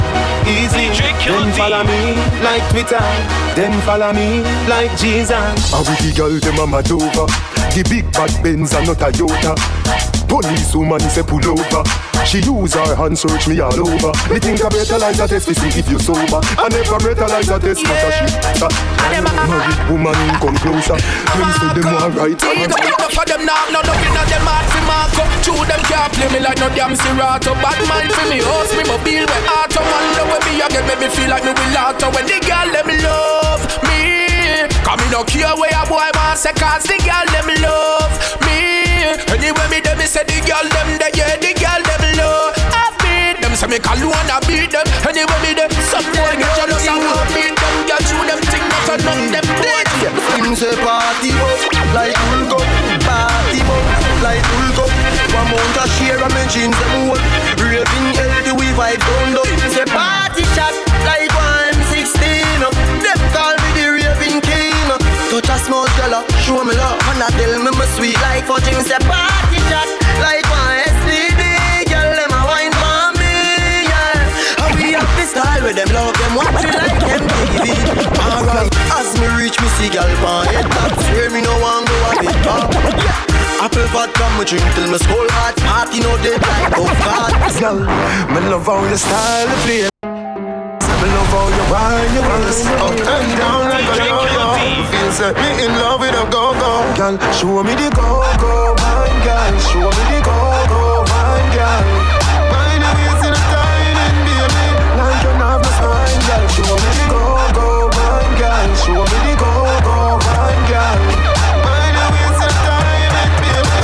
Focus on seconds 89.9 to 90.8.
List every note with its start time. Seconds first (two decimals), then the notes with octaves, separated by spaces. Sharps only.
90.03 G#3 E5
90.25 G5
90.36 G3
90.47 E5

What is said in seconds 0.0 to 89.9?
Easy. Then follow me like Twitter. Then follow me like Jesus. And with the girl, them a mad over. The big bad Benz and not a Toyota. Police woman say pull over. She use her hand search me all over. Me think I better like that test to see if you sober. I never better like that test, but a shit. Married woman come closer. Them say them all right. Enough of them now, no nothing of them hard fi mark up Two them can't play me like no damn Serato Bad mind for me, host me mobile with auto Wonder when me again make me feel like me will auto When the girl them love me Come me no care where a boy want say Cause the girl them love me Anyway me them me say the girl them there Yeah, the girl them love I beat them Say me call you and I beat them Anyway me them Some boy get jealous and want beat them Girl shoot them think not none them dead Him say party up like Hulk up, party up like Hulk up. One mount a share of me jeans them hold. Raving healthy we vibe down up. Say party shot like one sixteen up. Them call me the raving king. Touch a small girl, show me love, and I tell me me sweet like fudge. Him say party shot like one STD. Girl them a wine for me, yeah. And we have this style with them love them watch it like them TV. Alright, as me reach me see girl pan head top, swear me no one go a bit pop. Apple vodka me drink till me skull hot, party no dead like oh God. Girl, me love how you style the place.